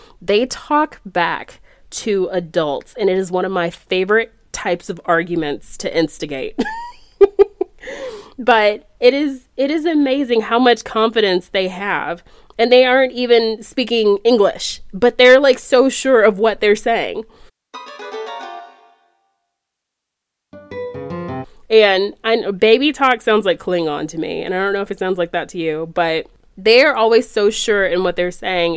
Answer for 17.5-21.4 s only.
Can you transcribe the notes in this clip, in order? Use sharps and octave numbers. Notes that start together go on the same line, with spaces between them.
C5 B5 D#6
C#5 D5
G#4 B4 D5
G4 A4 E5
C#5 D5 F5 A#5
F4 G4 G#4 F#5
D4
B4
C#3
F3
C3